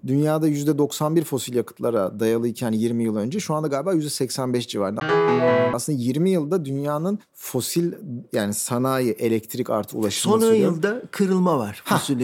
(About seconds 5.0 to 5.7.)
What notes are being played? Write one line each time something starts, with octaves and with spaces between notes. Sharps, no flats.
D#3
E3 G#4
B2
B4 E5
A2